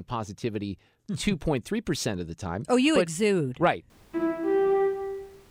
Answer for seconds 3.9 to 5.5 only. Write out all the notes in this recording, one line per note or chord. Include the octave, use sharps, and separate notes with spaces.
E4
G4